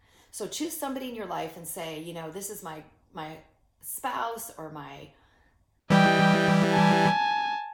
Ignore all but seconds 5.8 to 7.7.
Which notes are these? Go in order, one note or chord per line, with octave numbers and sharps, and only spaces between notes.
E3 G3 D#5 G5
G#5 A5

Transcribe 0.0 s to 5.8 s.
So choose somebody in your life and say, you know, this is my my spouse or my